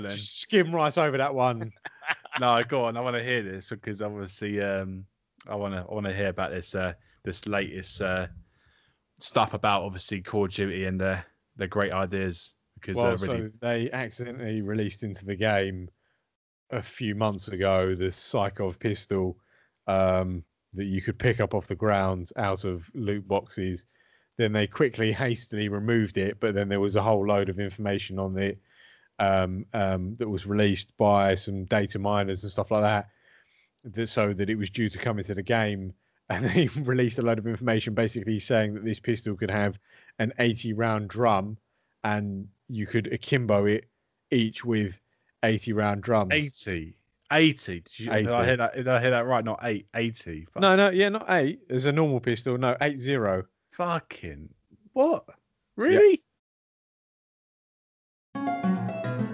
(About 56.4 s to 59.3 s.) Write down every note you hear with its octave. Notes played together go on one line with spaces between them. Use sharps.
C#4
F5
F#3
A#2
E5
B2
A3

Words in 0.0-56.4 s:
then. Skim right over that one. no, go on. I want to hear this because obviously, um, I want to I want to hear about this uh, this latest uh, stuff about obviously Call of Duty and the they're great ideas because well, so they accidentally released into the game a few months ago the Sykov pistol um, that you could pick up off the ground out of loot boxes. Then they quickly, hastily removed it, but then there was a whole load of information on it um, um, that was released by some data miners and stuff like that, that, so that it was due to come into the game. And they released a load of information basically saying that this pistol could have an 80 round drum and you could akimbo it each with 80 round drums. 80. 80. Did, you, 80. did I hear that? Did I hear that right? Not eight. 80. Fuck. No, no, yeah, not eight. There's a normal pistol. No, eight zero. Fucking what? Really?